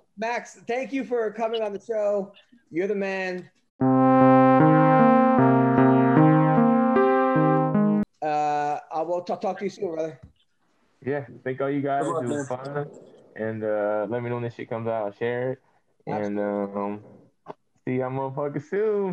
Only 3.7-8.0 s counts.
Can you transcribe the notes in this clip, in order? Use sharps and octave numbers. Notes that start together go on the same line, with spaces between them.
C3 C4
C3
D#3 C4
A#3
C3 A#3
C3
D#3 C4
A#3
G4
D#3
G#3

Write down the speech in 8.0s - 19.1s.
Uh, I will talk, talk to you soon, brother. Yeah, thank all you guys. Good it was fun. And uh, let me know when this shit comes out. I'll share it. And um, see y'all motherfuckers soon.